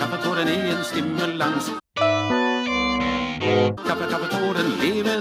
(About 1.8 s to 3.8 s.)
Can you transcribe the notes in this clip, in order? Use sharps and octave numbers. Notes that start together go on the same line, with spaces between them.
G#2 B4 D5 E5
B3 F#4 C#5 A5
C2 C#5 D5 C6
D#2
G#2 B2 D#3 G#3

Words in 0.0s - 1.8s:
kaffetåren är en stimulans.